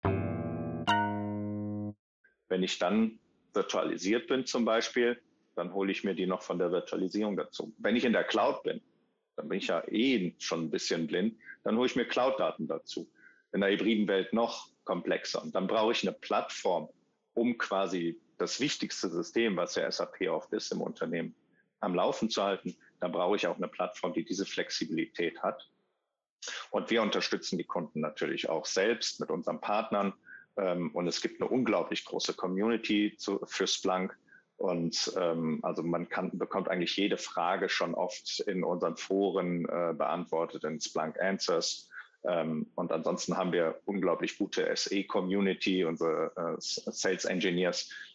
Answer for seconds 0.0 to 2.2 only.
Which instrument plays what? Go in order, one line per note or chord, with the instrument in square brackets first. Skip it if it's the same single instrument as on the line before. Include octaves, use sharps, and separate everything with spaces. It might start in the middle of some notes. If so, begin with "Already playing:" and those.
[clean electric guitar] E2 A#2 [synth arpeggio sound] G2
[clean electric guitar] G#2 [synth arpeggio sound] F5 A#5 F#6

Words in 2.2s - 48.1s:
Wenn ich dann virtualisiert bin zum Beispiel, dann hole ich mir die noch von der Virtualisierung dazu. Wenn ich in der Cloud bin, dann bin ich ja eh schon ein bisschen blind, dann hole ich mir Cloud-Daten dazu. In der hybriden Welt noch komplexer. Und dann brauche ich eine Plattform, um quasi das wichtigste System, was ja SAP oft ist im Unternehmen, am Laufen zu halten, dann brauche ich auch eine Plattform, die diese Flexibilität hat. Und wir unterstützen die Kunden natürlich auch selbst mit unseren Partnern. Ähm, und es gibt eine unglaublich große Community zu, für Splunk. Und ähm, also man kann, bekommt eigentlich jede Frage schon oft in unseren Foren äh, beantwortet, in Splunk Answers. Ähm, und ansonsten haben wir unglaublich gute SE-Community, unsere äh, Sales Engineers,